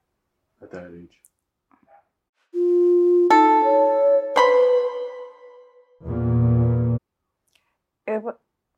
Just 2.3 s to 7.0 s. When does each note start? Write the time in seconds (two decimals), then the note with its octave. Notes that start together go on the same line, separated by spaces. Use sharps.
2.54 F4
3.30 D#4 A4
3.64 C#5
4.36 B4 C5 B5 C6
6.04 E2 A#2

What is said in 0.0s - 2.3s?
at that age?